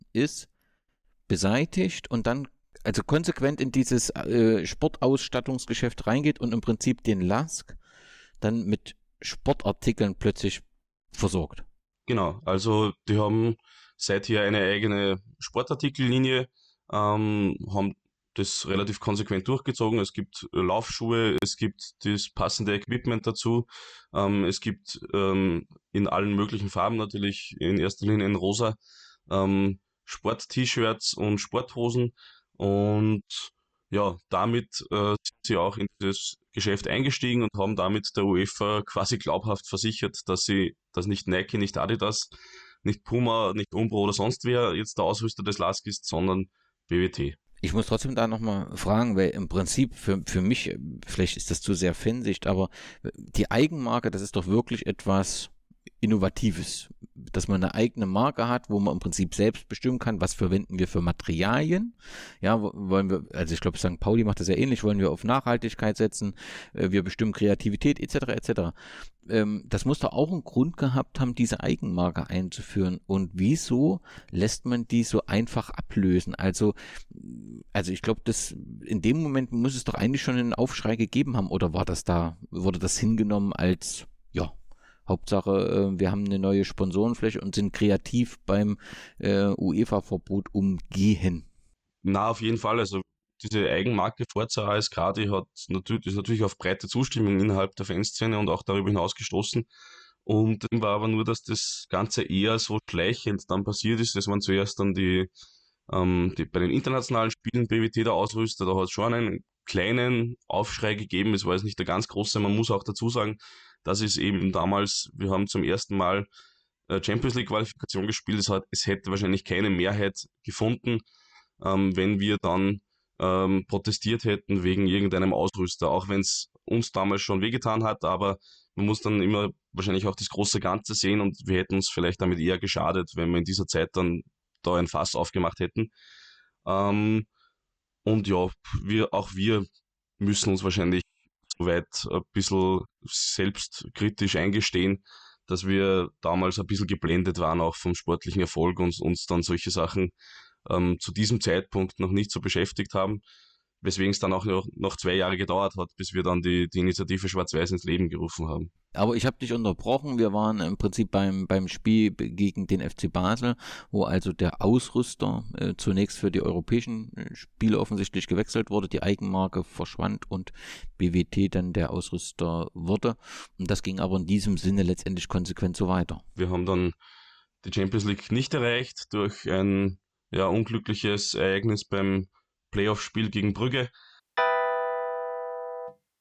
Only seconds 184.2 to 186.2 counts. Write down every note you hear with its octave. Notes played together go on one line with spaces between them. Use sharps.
B4 E5 G5 B5 D#6 A6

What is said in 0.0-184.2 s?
ist, beseitigt und dann also konsequent in dieses äh, Sportausstattungsgeschäft reingeht und im Prinzip den Lask dann mit Sportartikeln plötzlich versorgt. Genau, also die haben seither eine eigene Sportartikellinie, ähm, haben das relativ konsequent durchgezogen. Es gibt Laufschuhe, es gibt das passende Equipment dazu, ähm, es gibt ähm, in allen möglichen Farben natürlich, in erster Linie in rosa, ähm, Sport-T-Shirts und Sporthosen und ja, damit äh, sind sie auch in dieses Geschäft eingestiegen und haben damit der UEFA quasi glaubhaft versichert, dass sie, dass nicht Nike, nicht Adidas, nicht Puma, nicht Umbro oder sonst wer jetzt der Ausrüster des LASK ist, sondern BWT. Ich muss trotzdem da nochmal fragen, weil im Prinzip für, für mich, vielleicht ist das zu sehr Fansicht, aber die Eigenmarke, das ist doch wirklich etwas, Innovatives, dass man eine eigene Marke hat, wo man im Prinzip selbst bestimmen kann, was verwenden wir für Materialien. Ja, wollen wir, also ich glaube, St. Pauli macht das ja ähnlich, wollen wir auf Nachhaltigkeit setzen, äh, wir bestimmen Kreativität etc. etc. Ähm, das muss doch auch einen Grund gehabt haben, diese Eigenmarke einzuführen. Und wieso lässt man die so einfach ablösen? Also, also ich glaube, das in dem Moment muss es doch eigentlich schon einen Aufschrei gegeben haben, oder war das da, wurde das hingenommen als Hauptsache, äh, wir haben eine neue Sponsorenfläche und sind kreativ beim äh, UEFA-Verbot umgehen. Na, auf jeden Fall. Also diese Eigenmarke Forza ASK, die hat natürlich, ist natürlich auf breite Zustimmung innerhalb der Fanszene und auch darüber hinaus gestoßen. Und war aber nur, dass das Ganze eher so schleichend dann passiert ist. Das waren zuerst dann die, ähm, die bei den internationalen Spielen BWT der Ausrüster, da hat es schon einen kleinen Aufschrei gegeben. Es war jetzt nicht der ganz große. Man muss auch dazu sagen, das ist eben damals, wir haben zum ersten Mal äh, Champions League Qualifikation gespielt. Es, hat, es hätte wahrscheinlich keine Mehrheit gefunden, ähm, wenn wir dann ähm, protestiert hätten wegen irgendeinem Ausrüster, auch wenn es uns damals schon wehgetan hat, aber man muss dann immer wahrscheinlich auch das große Ganze sehen und wir hätten uns vielleicht damit eher geschadet, wenn wir in dieser Zeit dann da ein Fass aufgemacht hätten. Ähm, und ja, wir, auch wir müssen uns wahrscheinlich weit ein bisschen selbstkritisch eingestehen, dass wir damals ein bisschen geblendet waren auch vom sportlichen Erfolg und uns dann solche Sachen ähm, zu diesem Zeitpunkt noch nicht so beschäftigt haben weswegen es dann auch noch, noch zwei Jahre gedauert hat, bis wir dann die, die Initiative Schwarz-Weiß ins Leben gerufen haben. Aber ich habe dich unterbrochen. Wir waren im Prinzip beim, beim Spiel gegen den FC Basel, wo also der Ausrüster äh, zunächst für die europäischen äh, Spiele offensichtlich gewechselt wurde, die Eigenmarke verschwand und BWT dann der Ausrüster wurde. Und das ging aber in diesem Sinne letztendlich konsequent so weiter. Wir haben dann die Champions League nicht erreicht durch ein ja, unglückliches Ereignis beim Playoff-Spiel gegen Brügge